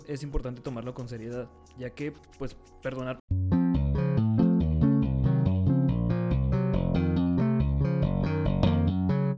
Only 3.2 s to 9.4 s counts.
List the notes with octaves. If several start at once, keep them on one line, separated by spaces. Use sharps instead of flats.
F#2
F3 C4
C#2
C#3 F3
A2
F3 A3 C4
D#2
C#3 A3 C#4
C2
C3 D#3 F#3
F#2
C#3 F3 C4
A#1
A#2 F3
C2
C3 F#3
F1
F2 D#3
F2
C3 F#3 A3
C#2
C#3 F3
F#1
F#2 D#3
F#1
F2 D#3 A#3
F#2
C#3 F#3